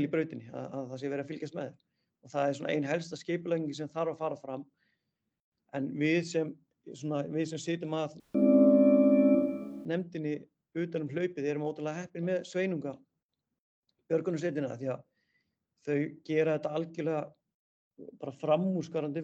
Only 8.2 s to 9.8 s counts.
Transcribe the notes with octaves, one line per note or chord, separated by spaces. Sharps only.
G#3 C4 C#4 E4 D5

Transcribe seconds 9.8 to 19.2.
nefndinni utanum hlaupið erum ótrúlega heppin með sveinunga björgunarsveitina því að þau gera þetta algjörlega bara framúskarandi